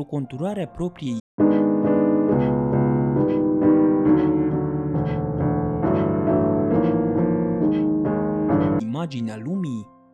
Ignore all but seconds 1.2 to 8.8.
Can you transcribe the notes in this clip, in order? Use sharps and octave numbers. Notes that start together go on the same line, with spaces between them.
G#2 D#3 G#3 B3 D4
G#2 D#3 G#3 B3 D4
C#2 B2 G#3 B3
C#2 B2 G#3 B3
G#2 D#3 G3 B3
G#2 D#3 G3 B3
D#2 D3 F#3
D#2 D3 F#3
E1 D2 D3
E1 D2 D3
A1 G2 D3 F#3 A3
A1 G2 D3 F#3 A3
A1 G#2 F3 A#3
A1 G#2 F3 A#3
D#2 D#3 G#3
D#2 D#3 G#3
A1 G2 D3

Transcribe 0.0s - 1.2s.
conturarea propriei